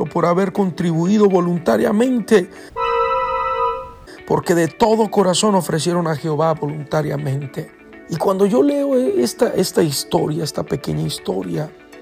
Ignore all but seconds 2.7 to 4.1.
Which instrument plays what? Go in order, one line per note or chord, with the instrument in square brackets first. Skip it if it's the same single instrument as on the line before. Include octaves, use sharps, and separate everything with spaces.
[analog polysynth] A#4 C5 B5 D#6 E6